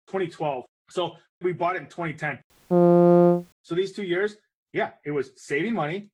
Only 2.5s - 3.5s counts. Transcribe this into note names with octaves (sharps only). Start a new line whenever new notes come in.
F3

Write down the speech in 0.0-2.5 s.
2012. So we bought it in 2010.